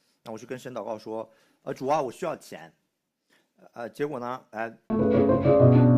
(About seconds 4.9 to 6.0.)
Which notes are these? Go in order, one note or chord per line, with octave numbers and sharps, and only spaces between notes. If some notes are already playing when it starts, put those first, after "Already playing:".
Already playing: A3
C#3 B4
C#3 C#5
C#3 C5
C#3 D5
B2 D#5
D4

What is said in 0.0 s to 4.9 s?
那我去跟神祷告说，呃，主啊，我需要钱，呃，结果呢，哎，